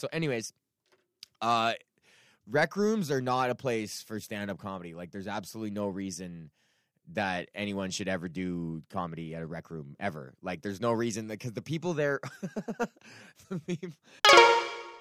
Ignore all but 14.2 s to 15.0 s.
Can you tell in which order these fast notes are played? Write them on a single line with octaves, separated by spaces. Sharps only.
G#4 C#5 F4 A#4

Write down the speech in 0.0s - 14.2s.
So, anyways, uh, rec rooms are not a place for stand up comedy. Like, there's absolutely no reason that anyone should ever do comedy at a rec room ever. Like, there's no reason because the people there, the peop-